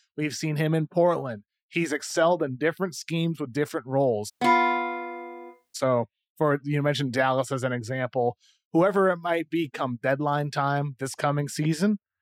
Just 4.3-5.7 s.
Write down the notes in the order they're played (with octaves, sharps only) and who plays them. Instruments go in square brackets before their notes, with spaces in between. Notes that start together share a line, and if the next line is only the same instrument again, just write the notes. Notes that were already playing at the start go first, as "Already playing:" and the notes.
[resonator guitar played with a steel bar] B3 F4